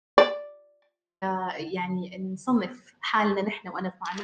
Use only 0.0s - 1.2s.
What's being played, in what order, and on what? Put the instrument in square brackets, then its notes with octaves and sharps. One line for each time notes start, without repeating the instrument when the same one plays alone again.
[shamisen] D5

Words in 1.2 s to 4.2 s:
آه، يعني نصنف حالنا نحن وأنا اطمع